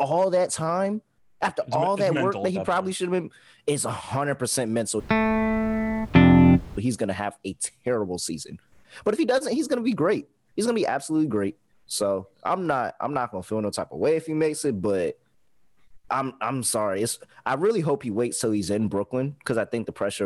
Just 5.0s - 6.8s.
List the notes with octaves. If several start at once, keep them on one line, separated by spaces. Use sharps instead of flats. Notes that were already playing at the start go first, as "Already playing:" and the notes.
A3
F2 C3 D4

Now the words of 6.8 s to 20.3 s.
He's gonna have a terrible season. But if he doesn't, he's gonna be great. He's gonna be absolutely great. So I'm not I'm not gonna feel no type of way if he makes it, but I'm I'm sorry. It's I really hope he waits till he's in Brooklyn because I think the pressure